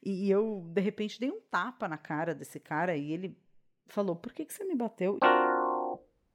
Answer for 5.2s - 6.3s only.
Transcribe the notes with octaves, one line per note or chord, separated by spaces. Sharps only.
C4 D4 F4 F#4 A#4